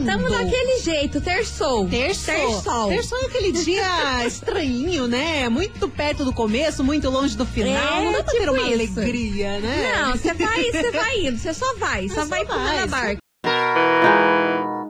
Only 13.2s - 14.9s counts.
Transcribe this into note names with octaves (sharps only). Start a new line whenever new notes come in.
B2 A#4
E3
G#3 D#4 F4